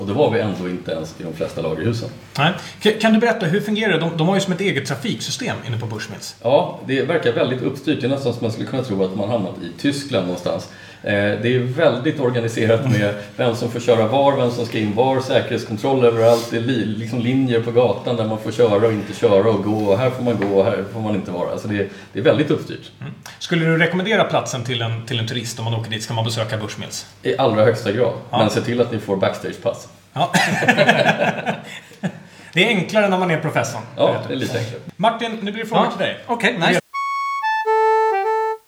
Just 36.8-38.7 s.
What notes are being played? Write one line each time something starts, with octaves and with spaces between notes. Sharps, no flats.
C#6
A5
A4
G4
A4